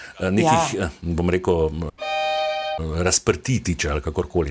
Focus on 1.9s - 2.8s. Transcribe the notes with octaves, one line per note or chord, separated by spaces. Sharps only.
D#5 G5